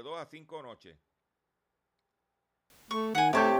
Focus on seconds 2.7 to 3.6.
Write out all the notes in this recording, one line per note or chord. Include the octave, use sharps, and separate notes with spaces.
A3 C#6
D#3 F#5 G#5
C3 A3 G4 C#5 G5 A5 D6